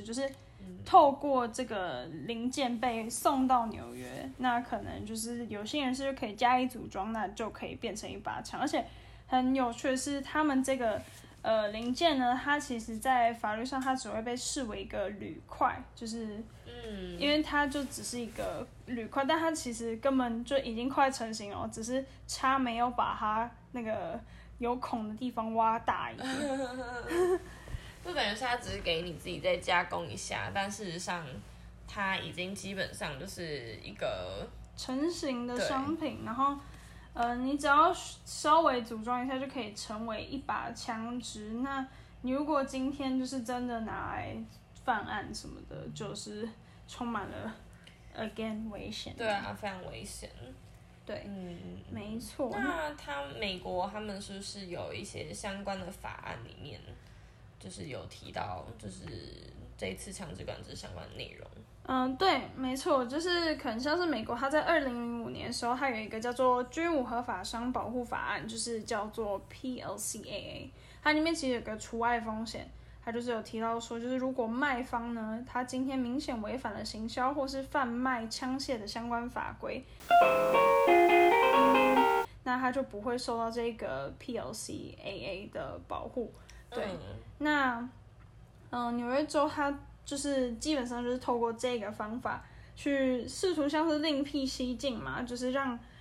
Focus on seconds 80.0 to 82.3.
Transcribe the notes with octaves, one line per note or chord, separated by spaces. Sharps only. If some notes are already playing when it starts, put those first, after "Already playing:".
F5
G#2 E3 G#3 C5 E5
A#4 C#5
F4 G#4
F4 G#4
G4 A#4
C5
C#2 C3 E3 A#4 C#5
G#4 C5
G4 A#4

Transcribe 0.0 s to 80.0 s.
就是透过这个零件被送到纽约，那可能就是有些人是就可以加以组装，那就可以变成一把枪。而且很有趣的是，他们这个。呃，零件呢，它其实，在法律上，它只会被视为一个铝块，就是，嗯，因为它就只是一个铝块，但它其实根本就已经快成型了，只是差没有把它那个有孔的地方挖大一点。就等于是它只是给你自己再加工一下，但事实上，它已经基本上就是一个成型的商品，然后。呃，你只要稍微组装一下就可以成为一把枪支。那你如果今天就是真的拿来犯案什么的，就是充满了 again 危险。对啊，非常危险。对，嗯，没错。那他美国他们是不是有一些相关的法案里面，就是有提到，就是这一次枪支管制相关的内容？嗯，对，没错，就是可能像是美国，它在二零零五年的时候，它有一个叫做《军武合法商保护法案》，就是叫做 PLCAA，它里面其实有个除外风险，它就是有提到说，就是如果卖方呢，他今天明显违反了行销或是贩卖枪械的相关法规，